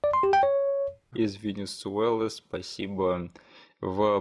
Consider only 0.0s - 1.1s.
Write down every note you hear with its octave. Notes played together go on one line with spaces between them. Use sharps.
D5
C6
G4
G5
C#5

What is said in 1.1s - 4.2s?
Из Венесуэлы, спасибо. В